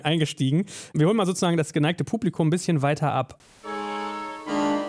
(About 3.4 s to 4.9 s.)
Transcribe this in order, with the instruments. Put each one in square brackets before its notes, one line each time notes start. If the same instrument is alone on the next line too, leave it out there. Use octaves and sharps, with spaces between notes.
[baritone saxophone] G#3 [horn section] D#4 A4 C#5
[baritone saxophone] D#3 [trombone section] G#3 D4 [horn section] A#3 F4 B5